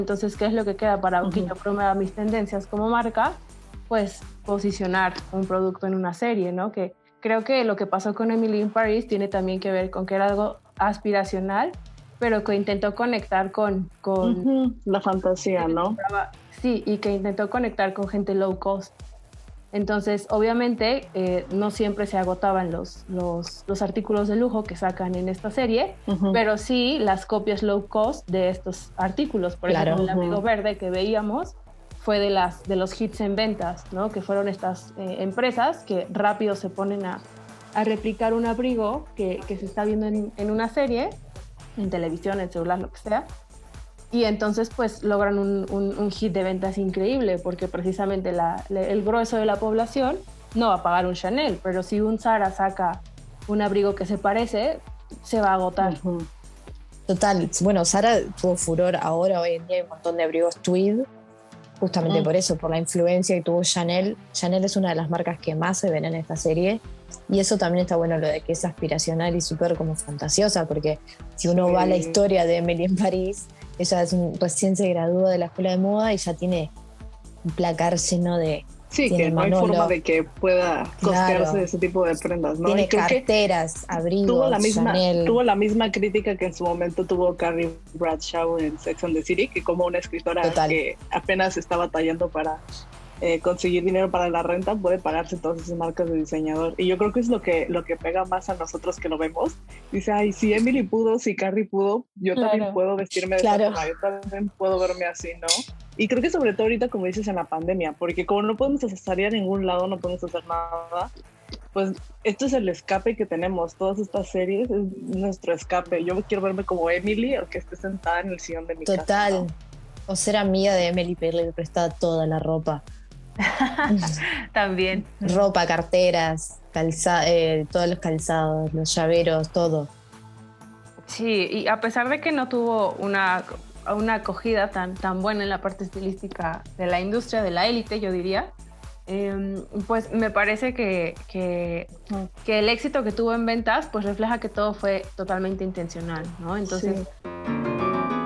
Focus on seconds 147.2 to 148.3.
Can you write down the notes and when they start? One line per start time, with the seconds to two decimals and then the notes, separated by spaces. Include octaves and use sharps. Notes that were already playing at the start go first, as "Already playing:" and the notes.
147.24 F2
147.44 D3 A#3 C#4 D4
147.64 C3 D4 F4
147.78 F#2 G#5 D6
147.93 E3 C4 D6
148.10 E3 B3 G#4 B4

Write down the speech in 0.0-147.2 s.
Entonces, ¿qué es lo que queda para que Ujú. yo promueva mis tendencias como marca? Pues posicionar un producto en una serie, ¿no? Que creo que lo que pasó con Emily in Paris tiene también que ver con que era algo aspiracional, pero que intentó conectar con, con Ujú, La fantasía, ¿no? Sí, y que intentó conectar con gente low cost. Entonces, obviamente, eh, no siempre se agotaban los, los, los artículos de lujo que sacan en esta serie, Ujú. pero sí las copias low cost de estos artículos. Por Claro. ejemplo, el abrigo verde que veíamos fue de, las, de los hits en ventas, ¿no? que fueron estas eh, empresas que rápido se ponen a, a replicar un abrigo que, que se está viendo en, en una serie, en televisión, en celular, lo que sea. Y entonces pues logran un, un- un hit de ventas increíble porque precisamente la- el grueso de la población no va a pagar un Chanel, pero si un Zara saca un abrigo que se parece, se va a agotar. Ujú. Total. Bueno, Sara tuvo furor ahora, hoy en día hay un montón de abrigos tweed, justamente Mm. por eso, por la influencia que tuvo Chanel. Chanel es una de las marcas que más se ven en esta serie. Y eso también está bueno, lo de que es aspiracional y súper como fantasiosa, porque si uno va a la Sí. historia de Emily en París, ella es un- recién se gradúa de la escuela de moda y ya tiene un placar lleno de... Sí, que no hay forma de que pueda costearse Claro. ese tipo de prendas, ¿no? tiene carteras, abrigos, tuvo la misma Chanel. tuvo la misma crítica que en su momento tuvo Carrie Bradshaw en Sex and the City que como una escritora Total. que apenas está batallando para eh, conseguir dinero para la renta puede pagarse todas esas marcas de diseñador y yo creo que es lo que lo que pega más a nosotros que lo vemos dice ay si Emily pudo si Carrie pudo yo también puedo vestirme de Claro. esa forma yo también puedo verme así no y creo que sobre todo ahorita como dices en la pandemia porque como no podemos salir a ningún lado no podemos hacer nada pues esto es el escape que tenemos. Todas estas series es nuestro escape. Yo quiero verme como Emily, aunque esté sentada en el sillón de mi casa. Total. ¿no? O ser amiga de Emily pedirle prestada toda la ropa. También. ropa, carteras, calza eh, todos los calzados, los llaveros, todo. Sí, y a pesar de que no tuvo una, una acogida tan, tan buena en la parte estilística de la industria, de la élite, yo diría, eh, pues me parece que, que, que el éxito que tuvo en ventas pues refleja que todo fue totalmente intencional, ¿no? Entonces Sí.